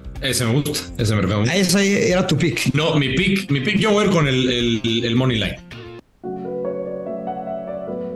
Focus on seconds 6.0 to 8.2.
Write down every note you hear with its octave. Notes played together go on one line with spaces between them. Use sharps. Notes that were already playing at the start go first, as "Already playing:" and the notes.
C#3 F#3 A3 F#4
B4
C#5
D5
C#3 F#3 A3 E5
F#5
E5
D5
A2 F#3 B3 B4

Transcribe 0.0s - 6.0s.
Ese me gusta, ese me gusta. Ese era tu pick. No, mi pick, mi pick yo voy a ir con el, el, money line